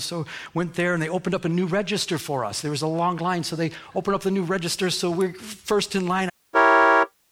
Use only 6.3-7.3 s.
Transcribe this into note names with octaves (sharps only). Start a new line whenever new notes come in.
E4 G4 A#4 C#5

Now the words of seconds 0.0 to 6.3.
So went there, and they opened up a new register for us. There was a long line, so they opened up the new register. So we're first in line.